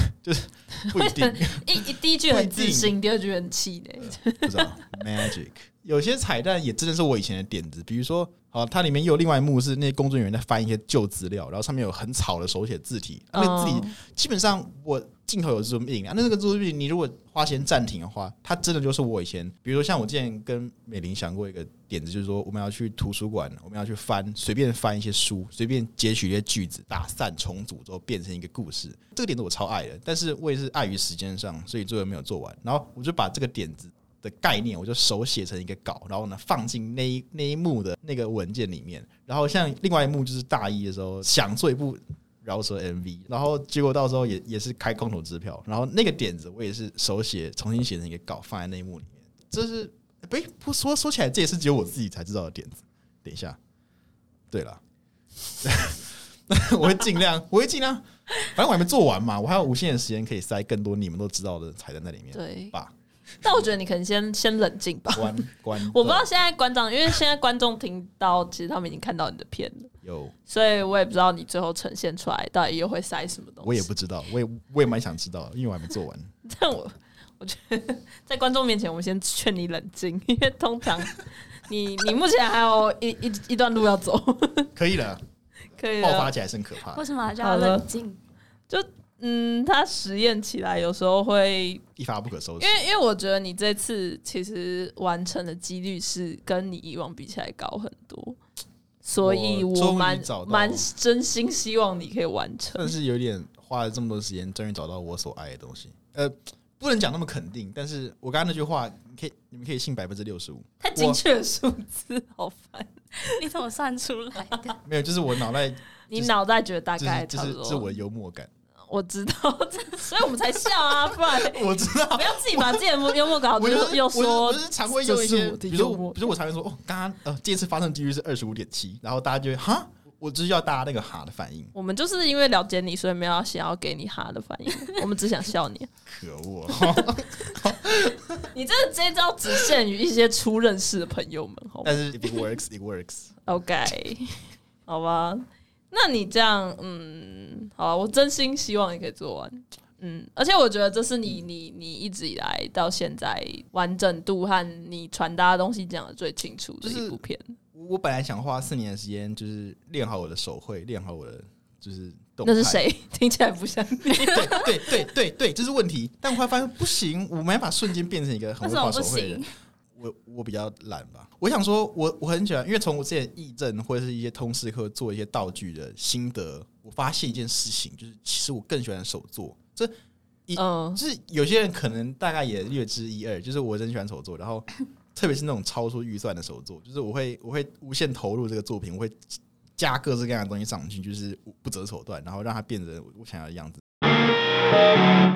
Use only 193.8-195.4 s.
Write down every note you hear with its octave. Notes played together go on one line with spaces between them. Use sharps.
D2 A#3
B1 A#4
A4 D#5
D3 F#3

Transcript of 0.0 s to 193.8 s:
就是不一定，一一第一句很自信，第二句很气馁。不知道 magic。有些彩蛋也真的是我以前的点子，比如说，好，它里面有另外一幕是那些工作人员在翻一些旧资料，然后上面有很草的手写字体，那个字体嗯基本上我镜头有 zoom in 啊，那个 zoom in 你如果花钱暂停的话，它真的就是我以前，比如说像我之前跟美玲想过一个点子，就是说我们要去图书馆，我们要去翻随便翻一些书，随便截取一些句子，打散重组之后变成一个故事。这个点子我超爱的，但是我也是碍于时间上，所以最后没有做完。然后我就把这个点子。的概念，我就手写成一个稿，然后呢放进那一那一幕的那个文件里面。然后像另外一幕就是大一的时候想做一部 饶舌 MV，然后结果到时候也也是开空头支票，然后那个点子我也是手写重新写成一个稿放在那一幕里面。这是哎不说说起来，这也是只有我自己才知道的点子。等一下，对了。我会尽量，我会尽量，反正我还没做完嘛，我还有无限的时间可以塞更多你们都知道的彩蛋在里面。对，吧，但我觉得你可能先先冷静吧。关关， 我不知道现在馆长，因为现在观众听到，其实他们已经看到你的片了，有，所以我也不知道你最后呈现出来到底又会塞什么东西。我也不知道，我也我也蛮想知道，因为我还没做完。但我我觉得在观众面前，我们先劝你冷静， 因为通常你你目前还有一一一段路要走，可以了，可以了。爆发起来是很可怕为，什么还叫冷静？嗯，他实验起来有时候会，一发不可收拾因。为因为我觉得你这次其实完成的几率是跟你以往比起来高很多，所以我蛮蛮真心希望你可以完成但。是有点花了这么多时间，终于找到我所爱的东西。呃，不能讲那么肯定，但是我刚刚那句话，你可以你们可以信百分之六十五。太精确的数字，好烦。你怎么算出来的？没有，就是我脑袋，你脑袋觉得大就概是就差不多，是是我的幽默感。我知道，所以我们才笑啊，不然 我知道不，要自己把自己的幽默搞我就又又说我是常会用一些，比如说我，比如说我常会说，哦，刚刚呃，这次发生几率是二十五点七，然后大家就会哈，我就是要大家那个哈的反应，我们就是因为了解你，所以没有想要给你哈的反应， 我们只想笑你。可恶！你这个这一招只限于一些初认识的朋友们，好吗但是 it works, it works。？OK，好吧。那你这样，嗯，好啊，我真心希望你可以做完。嗯，而且我觉得这是你你你一直以来到现在完整度和你传达的东西讲的最清楚的就是一部片。我本来想花四年的时间，就是练好我的手绘，练好我的就是动。那是谁？听起来不像你。对对对对对，这是问题。但我后来发现不行，我没办法瞬间变成一个很会画手绘的人行。？我我比较懒吧。我想说我，我很喜欢，因为从我之前议政或者是一些通识课做一些道具的心得，我发现一件事情，就是其实我更喜欢手作。这嗯，就是有些人可能大概也略知一二，就是我真喜欢手作，然后特别是那种超出预算的手作，就是我会我会无限投入这个作品，我会加各式各样的东西上去，就是不择手段，然后让它变成我想要的样子。